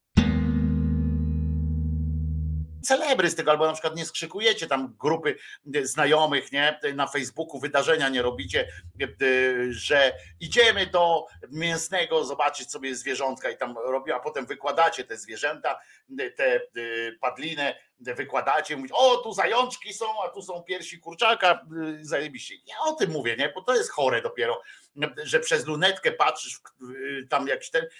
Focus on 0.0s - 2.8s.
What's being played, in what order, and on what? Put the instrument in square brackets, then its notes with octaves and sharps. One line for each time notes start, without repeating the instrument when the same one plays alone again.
[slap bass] D#2 G#3 A#3 B3